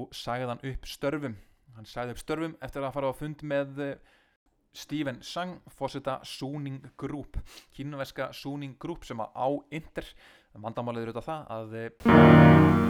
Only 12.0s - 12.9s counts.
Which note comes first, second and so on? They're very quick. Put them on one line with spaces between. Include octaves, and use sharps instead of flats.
A#3 F#2 D#3 A#2